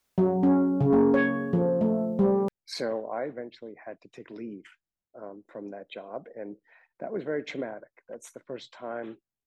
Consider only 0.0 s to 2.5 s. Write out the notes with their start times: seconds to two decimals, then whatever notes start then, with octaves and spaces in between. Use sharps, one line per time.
0.18 F#3
0.43 C#4
0.81 C#3
0.93 A#3
1.14 C#5
1.53 F3
1.81 A3
2.19 G3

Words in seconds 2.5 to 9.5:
so i eventually had to take leave um, from that job and that was very traumatic that's the first time